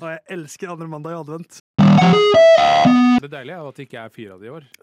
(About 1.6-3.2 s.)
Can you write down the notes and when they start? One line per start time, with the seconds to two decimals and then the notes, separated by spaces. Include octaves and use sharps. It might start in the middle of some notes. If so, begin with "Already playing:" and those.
1.79 D#3 G3
1.98 F3 F#5
2.13 G#4
2.35 E5
2.55 D#5 F5
2.86 B3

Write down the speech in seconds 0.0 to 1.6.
Og jeg elsker andre mandag i advent.